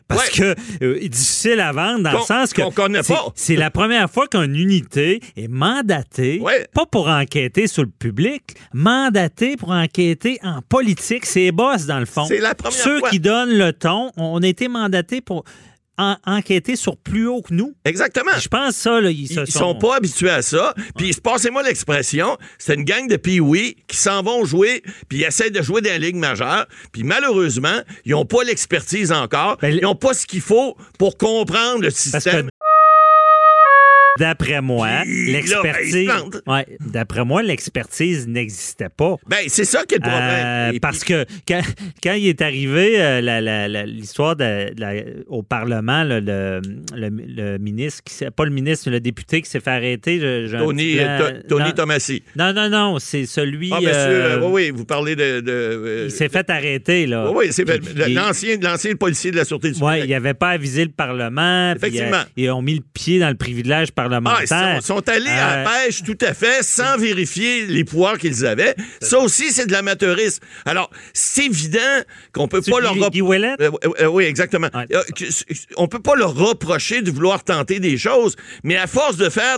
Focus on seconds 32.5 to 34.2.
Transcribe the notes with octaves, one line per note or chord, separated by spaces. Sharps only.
D#5
C#5